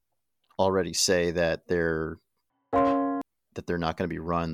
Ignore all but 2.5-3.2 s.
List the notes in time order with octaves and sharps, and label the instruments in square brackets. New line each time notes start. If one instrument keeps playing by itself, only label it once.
[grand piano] C#4 [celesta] A#4 F5 C6